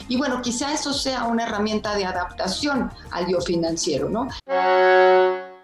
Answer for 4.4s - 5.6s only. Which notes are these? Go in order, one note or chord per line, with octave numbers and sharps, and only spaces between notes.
F#3 C#4 F#4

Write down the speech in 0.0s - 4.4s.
Y bueno, quizá eso sea una herramienta de adaptación al yo financiero, ¿no?